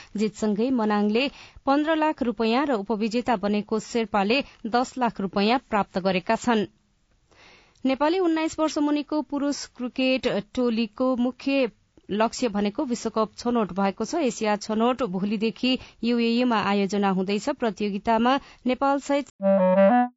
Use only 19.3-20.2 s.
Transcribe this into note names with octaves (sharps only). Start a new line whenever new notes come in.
G3
F#3
G3
B3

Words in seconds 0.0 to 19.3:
जितसँगै मनाङले पन्ध्र लाख रूपियाँ र उपविजेता बनेको शेर्पाले दस लाख रूपियाँ प्राप्त गरेका छन्। नेपाली उन्नाइस वर्ष मुनिको पुरूष क्रिकेट टोलीको मुख्य लक्ष्य भनेको विश्वकप छनौट भएको छ। एसिया छनौट भोलिदेखि युएईमा आयोजना हुँदैछ। प्रतियोगितामा नेपाल सहित